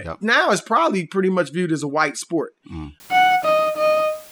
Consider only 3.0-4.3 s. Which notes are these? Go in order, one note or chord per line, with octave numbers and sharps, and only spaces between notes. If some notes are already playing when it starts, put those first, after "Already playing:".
F#5
D#5
D#5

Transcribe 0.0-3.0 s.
Yep. Now it's probably pretty much viewed as a white sport Mm.